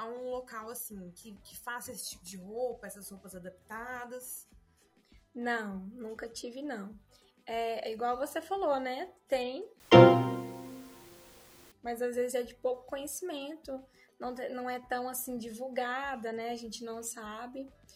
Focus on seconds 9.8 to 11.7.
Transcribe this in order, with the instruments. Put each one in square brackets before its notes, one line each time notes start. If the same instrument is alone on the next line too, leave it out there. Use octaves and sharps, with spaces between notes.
[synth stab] B2 G3 C4 F4 A#4 C6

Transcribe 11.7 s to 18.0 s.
mas às vezes é de pouco conhecimento, não, não é tão assim divulgada, né? A gente não sabe.